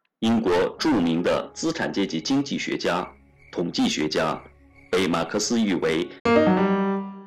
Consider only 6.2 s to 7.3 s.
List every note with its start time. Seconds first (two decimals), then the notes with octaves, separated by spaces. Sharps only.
6.25 A#3
6.36 D#4
6.46 F#3
6.57 G3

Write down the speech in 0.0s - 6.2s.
英国著名的资产阶级经济学家、统计学家，被马克思誉为